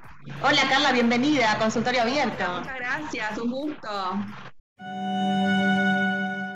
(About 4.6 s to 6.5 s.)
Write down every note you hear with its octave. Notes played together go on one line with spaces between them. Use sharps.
G3 F#5